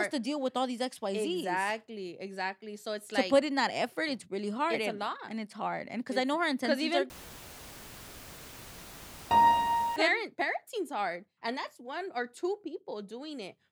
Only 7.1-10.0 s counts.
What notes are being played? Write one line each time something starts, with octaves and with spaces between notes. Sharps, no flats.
A#5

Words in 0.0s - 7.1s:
has to deal with all these XYZs. Exactly, exactly. So it's like To put in that effort, it's really hard. It's a lot. And it's hard. And because I know her intentions because even good.